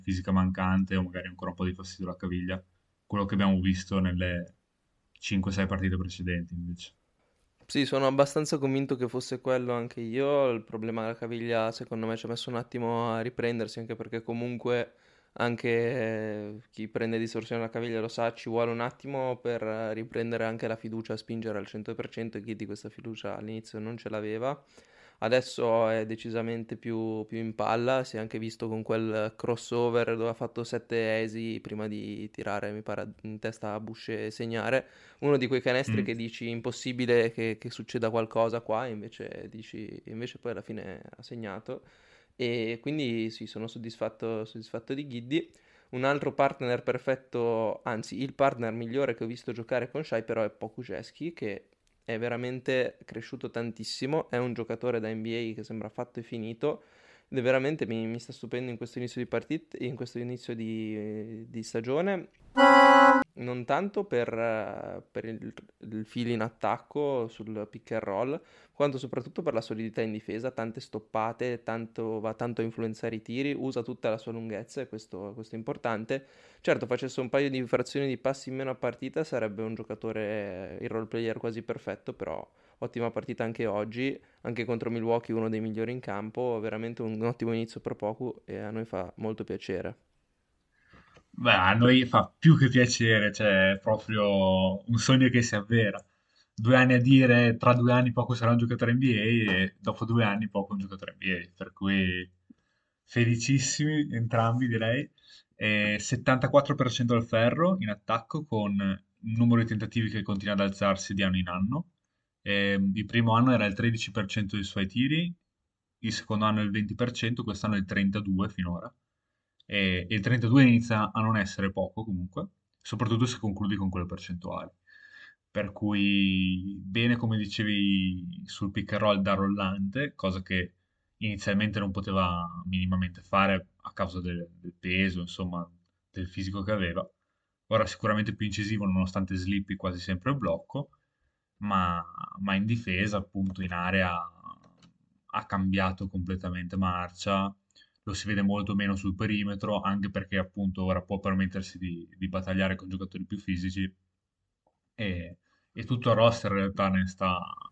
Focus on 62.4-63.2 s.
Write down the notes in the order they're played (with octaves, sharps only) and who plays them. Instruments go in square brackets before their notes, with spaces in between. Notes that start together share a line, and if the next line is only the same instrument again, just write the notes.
[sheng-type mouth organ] C4 C#4 B5 F#6